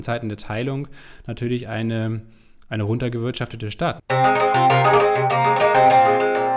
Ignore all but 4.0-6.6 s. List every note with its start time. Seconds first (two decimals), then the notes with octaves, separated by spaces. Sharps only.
4.10 C3 C4
4.24 G#3
4.35 D#4
4.40 G#3 C4
4.54 C3 C4 F4
4.70 C3 F4 A#4
4.84 G#3 D#4 G#4
4.93 A#3
5.00 G#3 C4
5.15 C3
5.30 C3 A#3
5.44 G#3
5.56 C4
5.60 G#3 A#3 D#4
5.74 C3 C4
5.90 A#2 C4 F4
6.05 G#3
6.20 G#3
6.35 A#2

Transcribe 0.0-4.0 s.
Zeiten der Teilung natürlich eine eine runtergewirtschaftete Stadt.